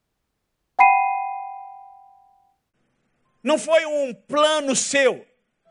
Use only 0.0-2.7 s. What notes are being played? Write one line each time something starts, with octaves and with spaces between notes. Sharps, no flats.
F#5 G5 B5 C7 D#7